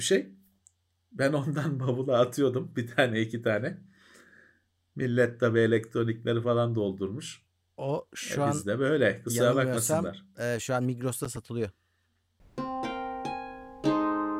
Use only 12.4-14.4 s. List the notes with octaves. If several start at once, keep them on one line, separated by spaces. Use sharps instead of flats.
C4
A#4 F5 G5
G#5
G#3 D#4 A4 C5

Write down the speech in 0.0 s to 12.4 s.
bir şey. Ben ondan bavula atıyordum. Bir tane iki tane. Millet tabi elektronikleri falan doldurmuş. O E, şu an biz de böyle. Kusura bakmasınlar. e, şu an Migros'ta satılıyor.